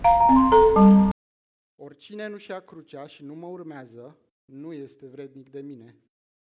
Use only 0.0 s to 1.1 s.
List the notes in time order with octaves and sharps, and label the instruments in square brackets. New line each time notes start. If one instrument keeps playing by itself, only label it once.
[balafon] F5 [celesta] A#5
[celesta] A#5
[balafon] C4
[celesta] C6
[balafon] A4 [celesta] A#5
[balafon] G3 [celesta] A5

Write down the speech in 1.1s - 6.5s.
Oricine nu-și ia crucea și nu mă urmează, nu este vrednic de mine.